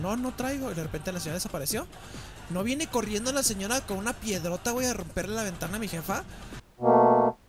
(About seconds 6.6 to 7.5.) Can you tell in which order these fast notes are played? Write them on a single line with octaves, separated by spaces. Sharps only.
B2 A#3 A3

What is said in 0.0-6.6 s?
No, no traigo. Y de repente la señora desapareció. No viene corriendo la señora con una piedrota, güey, a romperle la ventana a mi jefa.